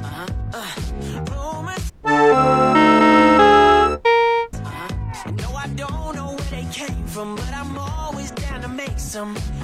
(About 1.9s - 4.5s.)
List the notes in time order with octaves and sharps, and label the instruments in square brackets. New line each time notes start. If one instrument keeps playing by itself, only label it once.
[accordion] D3 A4 A5
[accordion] D2 E6 [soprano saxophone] C4
[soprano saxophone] D#4
D#4
G#4
A#4